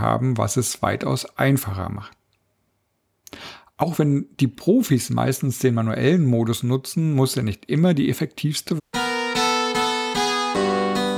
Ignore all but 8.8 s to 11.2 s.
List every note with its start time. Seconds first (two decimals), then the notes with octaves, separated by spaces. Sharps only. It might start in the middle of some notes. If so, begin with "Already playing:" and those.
8.94 B3 A#4
9.35 B3 A4
9.75 B3 A4
10.15 B3 G#4
10.55 G2 F#4
10.96 B3